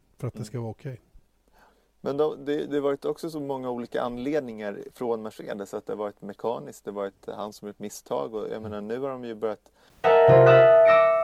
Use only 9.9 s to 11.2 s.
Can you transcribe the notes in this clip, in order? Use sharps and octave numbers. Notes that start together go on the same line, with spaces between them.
A#4 D#5 E5 F#5 G#5 A5
C3 F4
E5 A5 D#6 F#6 B6
D6 E6 A#6 C#7 D7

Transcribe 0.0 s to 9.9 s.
för att det ska vara okej. Okay. Men då, det, det har varit också så många olika anledningar från Mercedes. Att det har varit mekaniskt, det har varit han som gjort misstag. Och jag menar, nu har de ju börjat